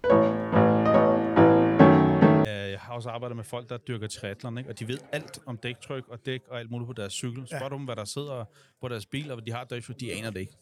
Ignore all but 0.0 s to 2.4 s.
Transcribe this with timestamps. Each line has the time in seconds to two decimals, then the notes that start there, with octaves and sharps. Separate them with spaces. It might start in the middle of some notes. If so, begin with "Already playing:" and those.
0.04 B4
0.10 A1 A2 E3 C#5
0.52 A1 A2 E3
0.85 D#5
0.94 A1 A2 E3 C#5
1.36 A1 A2 E3
1.79 F#2 D#3 A3 C#4 C#5
2.21 D#3 A3 C#4